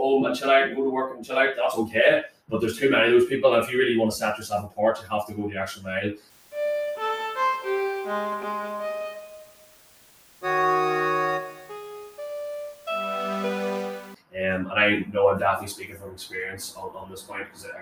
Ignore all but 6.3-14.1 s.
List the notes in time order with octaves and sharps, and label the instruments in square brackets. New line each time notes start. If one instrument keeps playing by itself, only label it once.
[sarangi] D5
A4
C5
G4
G#3
G#3
D#5
[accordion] D#3 F#4 C#5 D#6
[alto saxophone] G#4
D5
[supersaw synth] G3 B3 [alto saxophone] E5
[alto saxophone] B4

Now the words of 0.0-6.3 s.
home and chill out, and go to work and chill out. That's okay. But there's too many of those people, and if you really want to set yourself apart, you have to go the extra mile.